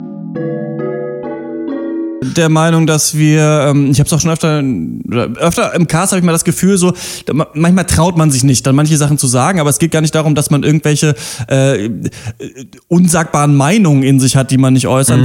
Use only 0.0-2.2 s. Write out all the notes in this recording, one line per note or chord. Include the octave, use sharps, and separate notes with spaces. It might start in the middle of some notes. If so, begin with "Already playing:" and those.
Already playing: E3 G#3 B3
D3 A3 E4 B4 D5
B3 F#4 B4 D5
B3 E4 A4 D5
C#4 E4 G#4 C#5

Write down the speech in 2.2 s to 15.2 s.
äh, der Meinung, dass wir, ähm, ich habe es auch schon öfter, öfter im Cast habe ich mal das Gefühl, so manchmal traut man sich nicht, dann manche Sachen zu sagen, aber es geht gar nicht darum, dass man irgendwelche äh, äh, unsagbaren Meinungen in sich hat, die man nicht äußern